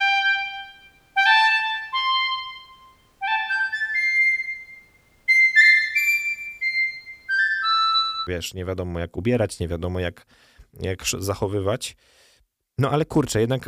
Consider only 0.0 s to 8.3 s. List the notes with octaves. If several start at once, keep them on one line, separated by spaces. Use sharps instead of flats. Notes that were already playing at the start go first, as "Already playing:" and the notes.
Already playing: G5
G5
A5
C6
G5
A5
G6
A6
C7
C7
A6
C7
D7
C7
G6
A6
G6
E6